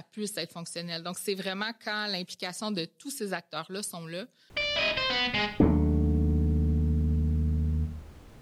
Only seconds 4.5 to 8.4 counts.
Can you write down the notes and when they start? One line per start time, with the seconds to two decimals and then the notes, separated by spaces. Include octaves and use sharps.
4.57 D5
4.76 E4 D#5
4.97 C5
5.10 B3
5.34 G#3
5.60 D#2 F#3 A3 D4